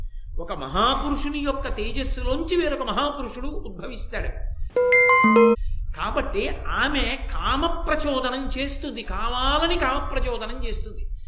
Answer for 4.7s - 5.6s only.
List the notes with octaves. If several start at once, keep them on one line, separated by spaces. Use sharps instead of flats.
B4
C7
C6
A3
A#4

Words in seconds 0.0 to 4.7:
ఒక మహాపురుషుని యొక్క తేజస్సులోంచి వేరొక మహాపురుషుడు ఉద్భవిస్తాడు.